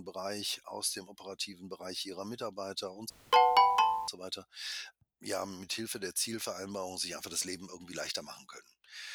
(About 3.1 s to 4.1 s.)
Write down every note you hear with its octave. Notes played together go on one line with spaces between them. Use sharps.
B4 F#5 A5 C6
G5 B5
A5 C6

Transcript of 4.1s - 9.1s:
so weiter, ja mit Hilfe der Zielvereinbarung sich einfach das Leben irgendwie leichter machen können.